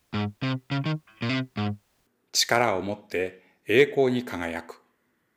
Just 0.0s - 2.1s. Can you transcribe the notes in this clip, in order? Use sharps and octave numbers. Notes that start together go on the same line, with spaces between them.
G#2
C3
C#3
D#3
A#2
C3
G#2